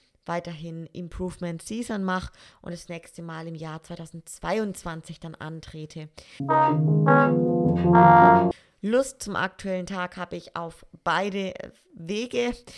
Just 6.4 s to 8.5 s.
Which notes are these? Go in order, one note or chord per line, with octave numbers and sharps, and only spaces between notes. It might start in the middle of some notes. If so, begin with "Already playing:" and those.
Already playing: C#3
D#4 A#4
D#3
G#3
B3 C#4
F3
F3
F2
F3
A#3
F3
F#2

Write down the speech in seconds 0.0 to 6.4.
weiterhin Improvement Season mache und das nächste Mal im Jahr 2022 dann antrete.